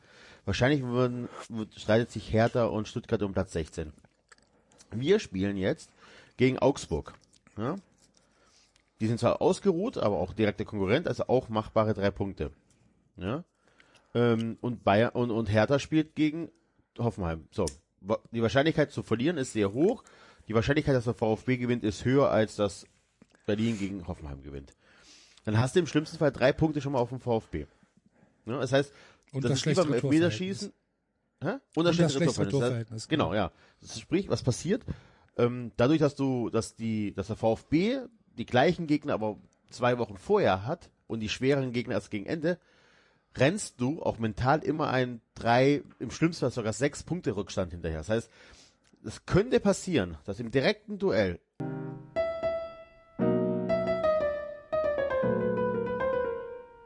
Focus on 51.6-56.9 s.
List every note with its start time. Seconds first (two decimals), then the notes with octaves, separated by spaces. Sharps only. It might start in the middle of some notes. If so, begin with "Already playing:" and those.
Already playing: C3 D#3 G3
52.16 E5
52.43 E5
53.19 B2 F#3 A#3 D#4
53.69 E5
53.87 E5
54.04 D#5
54.21 D5
54.73 D#5
54.84 D5
54.98 C#5
55.10 C5
55.23 A#2 F#3 A3 B4
55.41 B4
55.57 B4
55.74 A#4
55.86 B4
56.00 C5
56.13 B4
56.24 A#4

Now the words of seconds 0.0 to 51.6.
wahrscheinlich würden, streitet sich Hertha und Stuttgart um Platz 16. Wir spielen jetzt gegen Augsburg. Ja? Die sind zwar ausgeruht, aber auch direkter Konkurrent, also auch machbare drei Punkte. Ja? Ähm, und Bayern und, und Hertha spielt gegen Hoffenheim. So, die Wahrscheinlichkeit zu verlieren ist sehr hoch. Die Wahrscheinlichkeit, dass der VfB gewinnt, ist höher als dass Berlin gegen Hoffenheim gewinnt. Dann hast du im schlimmsten Fall drei Punkte schon mal auf dem VfB. Ja, das heißt, Und das, das ist beim schlechtere Elfmeterschießen. Hä? Und das, das schlechtere Torverhältnis. Torverhältnis, Genau, ja. Das sprich, was passiert? Ähm, dadurch, dass du, dass die, dass der VfB die gleichen Gegner aber zwei Wochen vorher hat und die schweren Gegner erst gegen Ende, rennst du auch mental immer ein drei, im schlimmsten Fall sogar sechs Punkte Rückstand hinterher. Das heißt, es könnte passieren, dass im direkten Duell